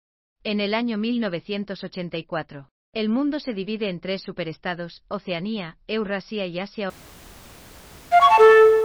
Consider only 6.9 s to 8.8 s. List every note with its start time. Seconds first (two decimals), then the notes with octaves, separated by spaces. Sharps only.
8.12 F5
8.21 C#6
8.30 A5
8.39 A4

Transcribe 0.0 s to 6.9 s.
En el año 1984, el mundo se divide en tres superestados, Oceanía, Eurasia y Asia